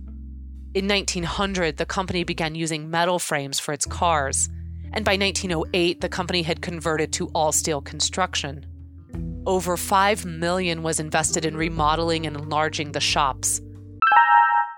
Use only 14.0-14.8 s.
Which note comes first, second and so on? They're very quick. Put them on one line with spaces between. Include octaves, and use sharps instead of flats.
E6 G6 G#5 A#5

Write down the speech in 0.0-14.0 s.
In 1900, the company began using metal frames for its cars and by 1908 the company had converted to all steel construction. Over 5 million was invested in remodeling and enlarging the shops.